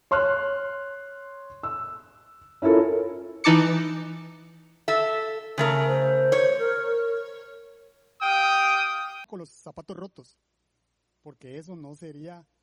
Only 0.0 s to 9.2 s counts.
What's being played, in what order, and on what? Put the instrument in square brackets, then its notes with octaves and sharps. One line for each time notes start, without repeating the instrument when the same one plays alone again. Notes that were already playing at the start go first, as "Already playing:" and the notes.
[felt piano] C#5 C6 F6 F#6
E6
C#4 E4 F4 A4 A#4
[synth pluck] E3 D#4 A5 D6 C#7
[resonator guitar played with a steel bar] A4 E5
C#3 A3 A#4
[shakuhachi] C5
[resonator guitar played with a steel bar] C#5
[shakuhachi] A#4
[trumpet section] G4 F5 G5 D#6